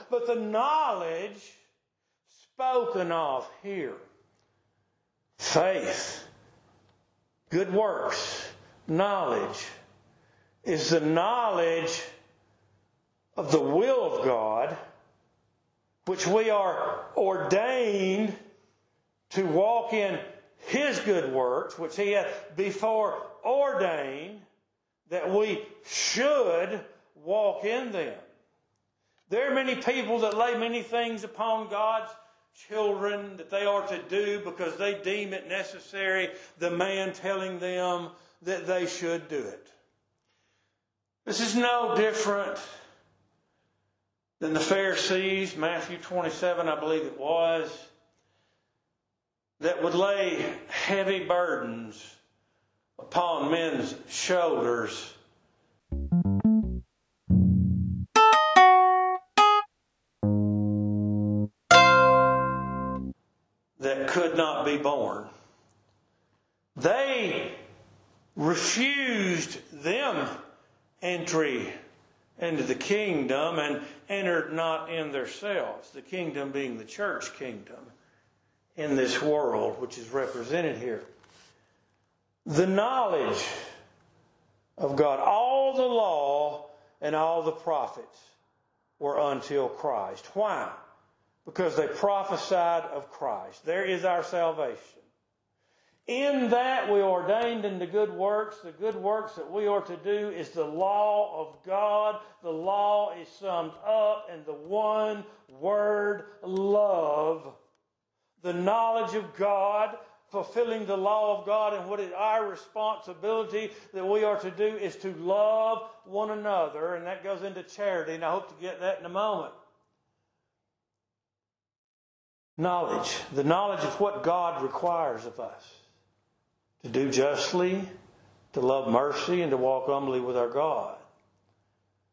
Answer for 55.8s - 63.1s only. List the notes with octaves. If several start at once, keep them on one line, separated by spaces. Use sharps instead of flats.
C#2
F3
G2
A3
B1
E1 F#2 A2
A4
D#5
F#4
G#4
G#2
C2 C5 F5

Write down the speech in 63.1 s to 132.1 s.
that could not be borne. They refused them entry into the kingdom and entered not in themselves, the kingdom being the church kingdom in this world, which is represented here the knowledge of God. All the law and all the prophets were until Christ. Why? Because they prophesied of Christ. There is our salvation. In that we ordained into good works. The good works that we are to do is the law of God. The law is summed up in the one word love. The knowledge of God, fulfilling the law of God and what is our responsibility that we are to do is to love one another, and that goes into charity, and I hope to get that in a moment. Knowledge, the knowledge of what God requires of us to do justly, to love mercy, and to walk humbly with our God.